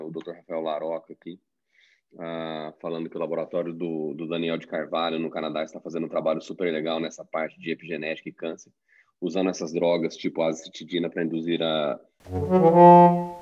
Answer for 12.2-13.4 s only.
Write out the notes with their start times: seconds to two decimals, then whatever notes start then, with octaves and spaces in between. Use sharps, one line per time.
12.27 F#2
12.38 D3
12.48 F#3
12.58 E3
12.68 F3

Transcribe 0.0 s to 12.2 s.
O Dr. Rafael Laroca aqui, uh, falando que o laboratório do, do Daniel de Carvalho, no Canadá, está fazendo um trabalho super legal nessa parte de epigenética e câncer, usando essas drogas tipo azitidina para induzir a